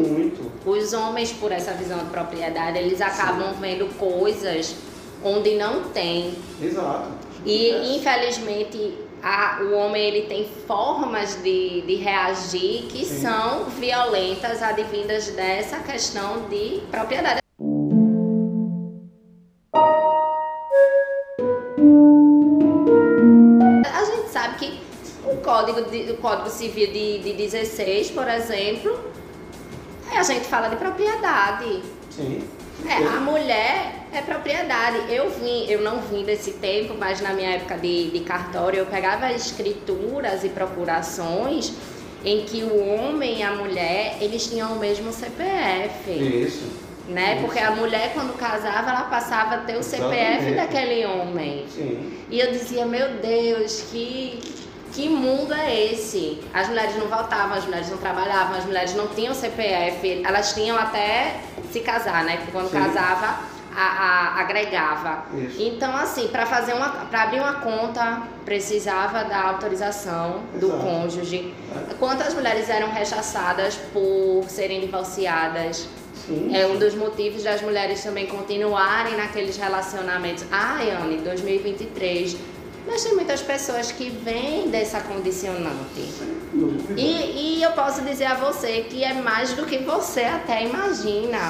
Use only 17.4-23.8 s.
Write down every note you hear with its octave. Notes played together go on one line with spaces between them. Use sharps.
D2
F3 A3
D#5 A#5 D#6
C#5
B4
D4
D#4
E4
A#4
A#3
F#5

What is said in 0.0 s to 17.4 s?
Muito. Os homens, por essa visão de propriedade, eles acabam vendo coisas onde não tem. Exato. E Acontece. infelizmente a- o homem ele tem formas de, de reagir que Sim. são violentas advindas dessa questão de propriedade.